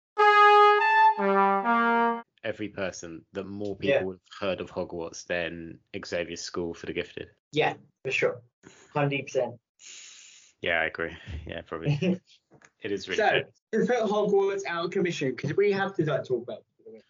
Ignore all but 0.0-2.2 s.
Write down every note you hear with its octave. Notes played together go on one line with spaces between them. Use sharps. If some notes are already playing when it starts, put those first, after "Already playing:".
G#4
A5
G3
A#3